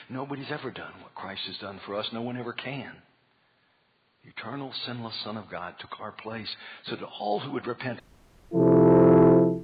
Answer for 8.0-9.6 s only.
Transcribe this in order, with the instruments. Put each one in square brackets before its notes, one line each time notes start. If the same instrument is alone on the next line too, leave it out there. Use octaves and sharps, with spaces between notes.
[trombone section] C3 F3 E4 A4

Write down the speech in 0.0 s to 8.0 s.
Nobody's ever done what Christ has done for us. No one ever can. The eternal, sinless Son of God took our place so that all who would repent